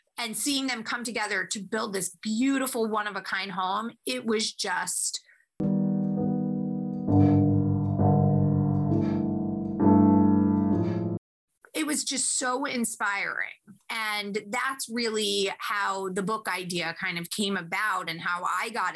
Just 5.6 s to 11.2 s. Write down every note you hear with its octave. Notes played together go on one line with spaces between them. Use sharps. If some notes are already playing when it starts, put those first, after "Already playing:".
Already playing: D#3 G3 B3
D#3 G3 B3
G#1 G2 D3
G#1 G2 D3
G2 E3 A3
G2 E3 A3
A2 F3 G#3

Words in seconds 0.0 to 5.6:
And seeing them come together to build this beautiful one of a kind home, it was just